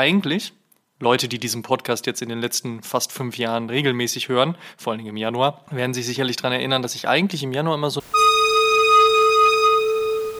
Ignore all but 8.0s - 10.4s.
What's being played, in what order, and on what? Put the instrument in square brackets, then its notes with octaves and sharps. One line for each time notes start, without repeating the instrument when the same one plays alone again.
[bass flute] A4 [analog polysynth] D#6